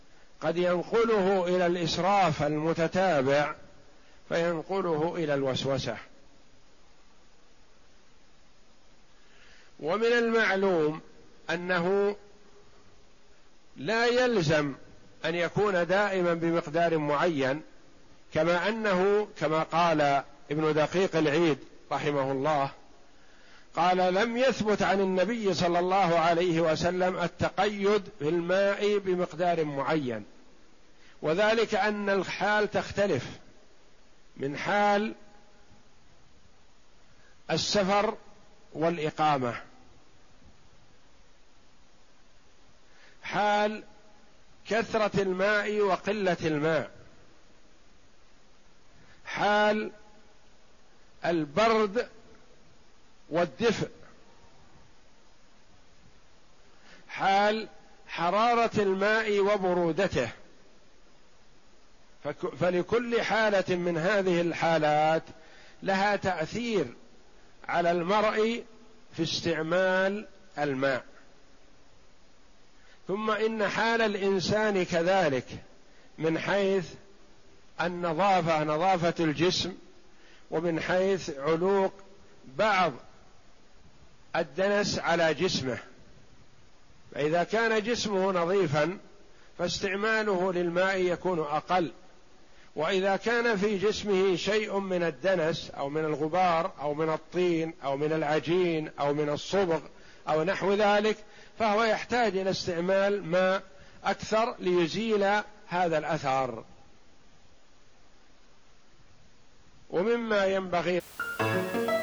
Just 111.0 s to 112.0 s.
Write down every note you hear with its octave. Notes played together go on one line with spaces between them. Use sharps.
F6
A2
F#3
A#3
E5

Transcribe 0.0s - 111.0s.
قد ينقله إلى الإسراف المتتابع فينقله إلى الوسوسة. ومن المعلوم أنه لا يلزم أن يكون دائما بمقدار معين كما أنه كما قال ابن دقيق العيد رحمه الله قال لم يثبت عن النبي صلى الله عليه وسلم التقيد بالماء بمقدار معين. وذلك أن الحال تختلف من حال السفر والإقامة. حال كثرة الماء وقلة الماء. حال البرد والدفء. حال حرارة الماء وبرودته. فلكل حالة من هذه الحالات لها تأثير على المرء في استعمال الماء. ثم إن حال الإنسان كذلك من حيث النظافة نظافة الجسم ومن حيث علوق بعض الدنس على جسمه. فإذا كان جسمه نظيفا فاستعماله للماء يكون أقل. وإذا كان في جسمه شيء من الدنس أو من الغبار أو من الطين أو من العجين أو من الصبغ أو نحو ذلك فهو يحتاج إلى استعمال ماء أكثر ليزيل هذا الاثر ومما ينبغي